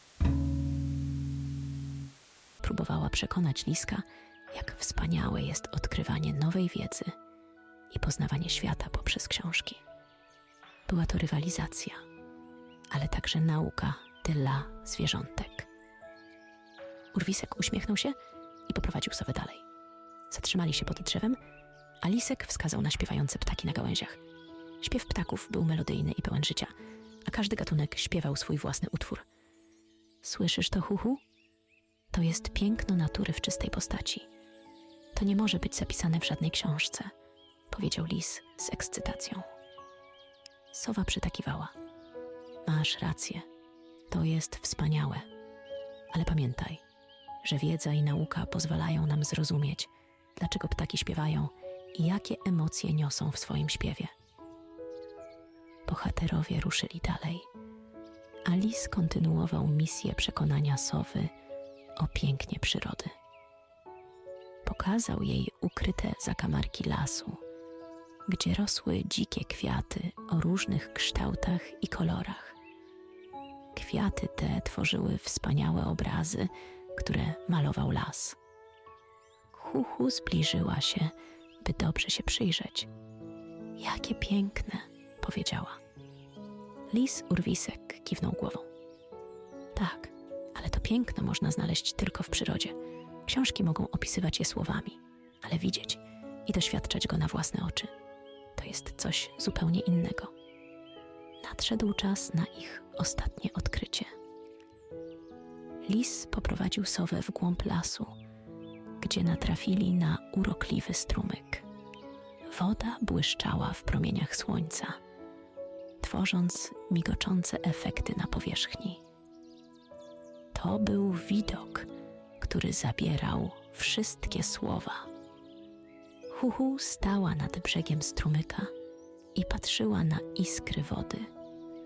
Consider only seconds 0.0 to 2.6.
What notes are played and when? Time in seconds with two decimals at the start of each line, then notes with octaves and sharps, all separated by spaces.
0.20 D#2 C#3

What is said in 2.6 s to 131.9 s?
próbowała przekonać Liska, jak wspaniałe jest odkrywanie nowej wiedzy i poznawanie świata poprzez książki. Była to rywalizacja, ale także nauka dla zwierzątek. Urwisek uśmiechnął się i poprowadził sobie dalej. Zatrzymali się pod drzewem, a Lisek wskazał na śpiewające ptaki na gałęziach. Śpiew ptaków był melodyjny i pełen życia, a każdy gatunek śpiewał swój własny utwór. Słyszysz to, Huhu? To jest piękno natury w czystej postaci. To nie może być zapisane w żadnej książce, powiedział lis z ekscytacją. Sowa przytakiwała. Masz rację, to jest wspaniałe. Ale pamiętaj, że wiedza i nauka pozwalają nam zrozumieć, dlaczego ptaki śpiewają i jakie emocje niosą w swoim śpiewie. Bohaterowie ruszyli dalej. Alice kontynuował misję przekonania sowy o pięknie przyrody. Pokazał jej ukryte zakamarki lasu, gdzie rosły dzikie kwiaty o różnych kształtach i kolorach. Kwiaty te tworzyły wspaniałe obrazy, które malował las. Huhu zbliżyła się, by dobrze się przyjrzeć. Jakie piękne, powiedziała. Lis Urwisek kiwnął głową. Tak, ale to piękno można znaleźć tylko w przyrodzie. Książki mogą opisywać je słowami, ale widzieć i doświadczać go na własne oczy to jest coś zupełnie innego. Nadszedł czas na ich ostatnie odkrycie. Lis poprowadził sowę w głąb lasu, gdzie natrafili na urokliwy strumyk. Woda błyszczała w promieniach słońca, tworząc migoczące efekty na powierzchni. To był widok, który zabierał wszystkie słowa. Huhu stała nad brzegiem strumyka i patrzyła na iskry wody.